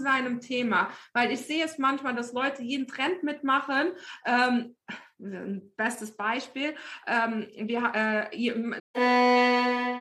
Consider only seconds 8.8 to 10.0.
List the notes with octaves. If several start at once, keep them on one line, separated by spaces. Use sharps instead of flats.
B3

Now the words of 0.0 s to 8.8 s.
seinem Thema, weil ich sehe es manchmal, dass Leute jeden Trend mitmachen, ähm, ein bestes Beispiel. Ähm, wir, äh,